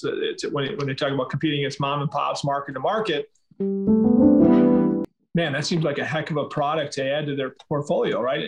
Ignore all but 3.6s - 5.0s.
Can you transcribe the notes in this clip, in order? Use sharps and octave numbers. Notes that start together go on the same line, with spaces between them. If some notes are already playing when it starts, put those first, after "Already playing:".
Already playing: G3
A3
B3
C4
D4
E3 G3 B3 E4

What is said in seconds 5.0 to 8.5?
man, that seems like a heck of a product to add to their portfolio, right?